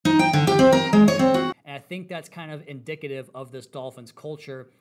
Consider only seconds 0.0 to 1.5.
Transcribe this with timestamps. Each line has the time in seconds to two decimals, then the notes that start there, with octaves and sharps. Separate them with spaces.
0.05 D#4
0.19 G5
0.33 D3
0.47 G4
0.59 C4
0.72 A#4
0.93 G#3
1.08 C#5
1.19 C4
1.34 F#4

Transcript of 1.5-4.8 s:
And I think that's kind of indicative of this Dolphins culture.